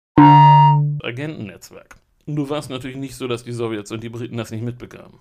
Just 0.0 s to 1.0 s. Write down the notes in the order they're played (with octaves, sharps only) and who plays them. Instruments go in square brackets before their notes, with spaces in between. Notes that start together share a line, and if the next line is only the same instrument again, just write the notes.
[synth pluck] D3 [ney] A#5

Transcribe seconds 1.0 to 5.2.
Agentennetzwerk. Nur war es natürlich nicht so, dass die Sowjets und die Briten das nicht mitbekamen.